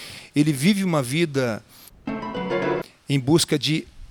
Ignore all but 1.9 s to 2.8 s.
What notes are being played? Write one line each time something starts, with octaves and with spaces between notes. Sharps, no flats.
A3 C4
B5
F#3 B4
F4 A#4 C#5 F5 B5
D3 D#3 F#3 D#4 E4 B4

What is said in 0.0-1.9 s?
ele vive uma vida